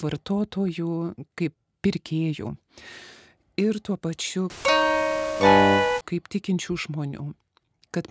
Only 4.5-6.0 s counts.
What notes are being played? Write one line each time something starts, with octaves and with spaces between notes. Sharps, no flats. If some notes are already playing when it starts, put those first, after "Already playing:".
D#4 C#5
G2 B4 G#5 A5 C#6